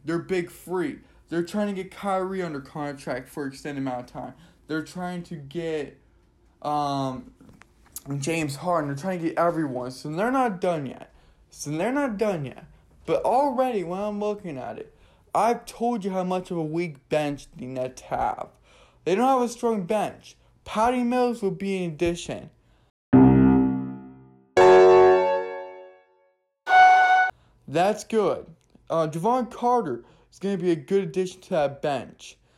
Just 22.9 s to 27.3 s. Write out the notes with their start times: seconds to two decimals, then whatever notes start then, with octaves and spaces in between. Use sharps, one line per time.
23.13 C2
24.57 F#2 F#4 C#5 A5
26.70 F#5